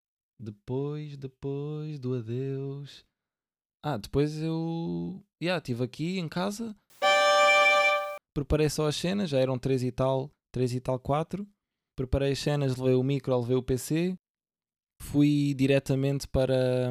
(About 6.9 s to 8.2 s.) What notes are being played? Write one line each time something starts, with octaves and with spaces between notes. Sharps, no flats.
D5 G5